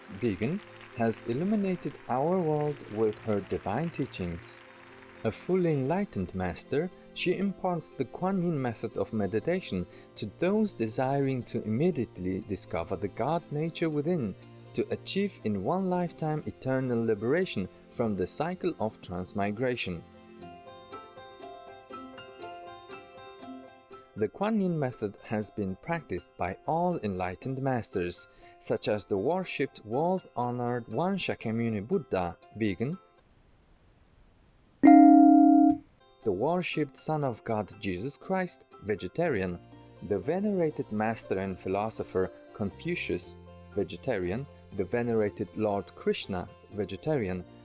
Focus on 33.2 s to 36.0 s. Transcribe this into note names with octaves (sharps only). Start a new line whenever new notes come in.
C#4 D#4 F5